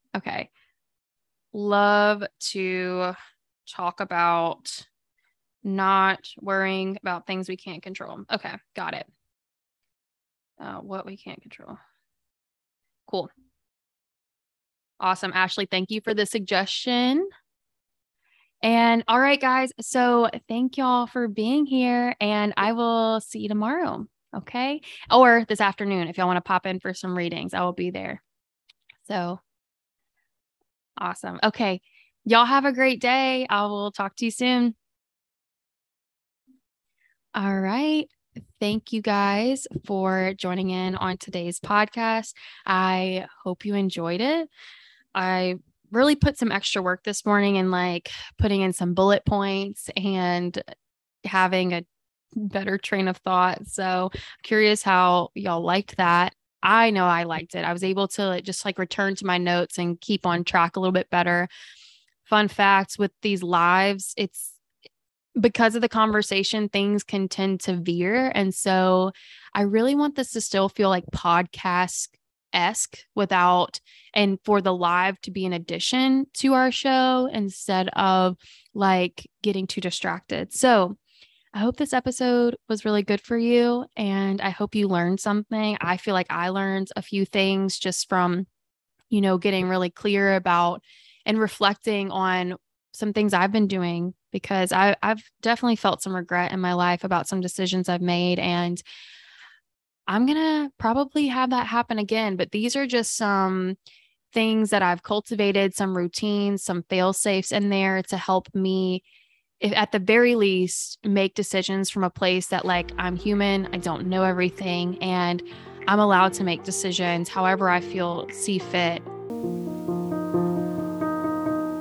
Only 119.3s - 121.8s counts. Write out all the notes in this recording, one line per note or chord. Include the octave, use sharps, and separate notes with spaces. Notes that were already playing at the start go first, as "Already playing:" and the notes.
Already playing: A#3 D#4
F3
D#4
F3
D#4
F3
D#4
D#4
D#4
D#4
D#4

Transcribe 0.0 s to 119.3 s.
Okay. Love to talk about not worrying about things we can't control. Okay, got it. Uh, what we can't control. Cool. Awesome. Ashley, thank you for the suggestion. And all right, guys. So thank y'all for being here, and I will see you tomorrow. Okay. Or this afternoon if y'all want to pop in for some readings, I will be there. So awesome. Okay. Y'all have a great day. I will talk to you soon. All right. Thank you guys for joining in on today's podcast. I hope you enjoyed it. I really put some extra work this morning and like putting in some bullet points and having a better train of thought. So, curious how y'all liked that. I know I liked it. I was able to just like return to my notes and keep on track a little bit better. Fun facts with these lives, it's because of the conversation, things can tend to veer. And so I really want this to still feel like podcast esque without, and for the live to be an addition to our show instead of like getting too distracted. So I hope this episode was really good for you. And I hope you learned something. I feel like I learned a few things just from, you know, getting really clear about and reflecting on some things I've been doing because I, I've definitely felt some regret in my life about some decisions I've made. And I'm going to probably have that happen again. But these are just some things that I've cultivated, some routines, some fail safes in there to help me, if at the very least, make decisions from a place that, like, I'm human, I don't know everything, and I'm allowed to make decisions however I feel see fit